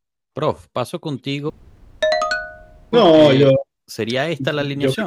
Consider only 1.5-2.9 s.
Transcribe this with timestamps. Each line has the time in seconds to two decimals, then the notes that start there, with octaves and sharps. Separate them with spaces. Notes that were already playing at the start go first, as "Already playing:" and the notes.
2.02 D#5
2.12 F5
2.22 D#6
2.31 F#6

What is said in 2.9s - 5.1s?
No, yo, ¿Sería esta la alineación?